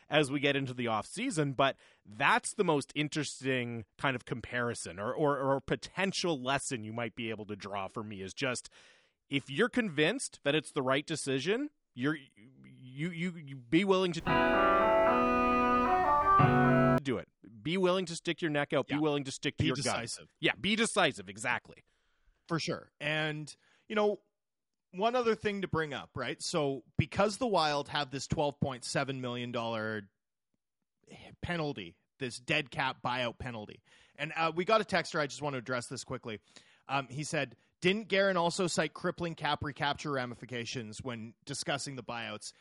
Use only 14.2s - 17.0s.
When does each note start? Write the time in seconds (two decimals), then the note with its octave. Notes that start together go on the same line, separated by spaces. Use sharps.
14.27 F#3 B3 C#4 E4 B4
14.53 G3
14.80 A3
15.07 B3
15.86 F#4
16.04 D4
16.22 G4
16.39 C#3 F#3 B3 F#4
16.65 E4